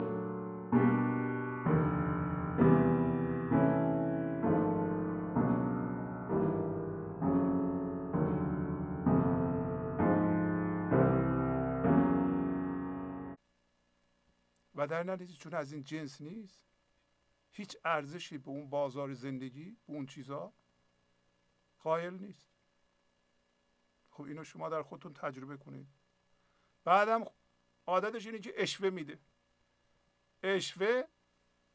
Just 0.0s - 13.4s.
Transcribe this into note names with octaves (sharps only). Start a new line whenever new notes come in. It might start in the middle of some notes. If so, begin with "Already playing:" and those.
Already playing: A#2 F#3 A3 D4
B2 G3 A#3 D4 G4
F1 D#2 D3
E2 C3 E3 G3 B3
C3 E3 A3 C#4 E4
G#1 G#2 F3 A3
C#2 B2 F#3 A#3 D4
G#1 G2 E3 G3 A#3
F#1 F2 C#3 F#3
F1 D#2 D3 F#3
G1 F2 C3
G#2 F3 G#3
C2 C3 E3 G3 C4
E2 C#3 F#3 A#3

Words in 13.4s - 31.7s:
و در نتیجه چون از این جنس نیست هیچ ارزشی به اون بازار زندگی به اون چیزها قائل نیست. خب اینو شما در خودتون تجربه کنید. بعدم عادتش اینه که اشوه میده. اشوه